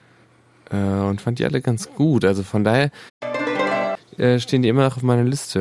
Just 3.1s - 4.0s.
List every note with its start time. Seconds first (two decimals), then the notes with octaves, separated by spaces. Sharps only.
3.22 B2 D5
3.34 D4 C5
3.47 B4
3.55 G3 C5
3.67 D5
3.71 B2 E5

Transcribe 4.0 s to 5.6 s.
äh, stehen die immer noch auf meiner Liste.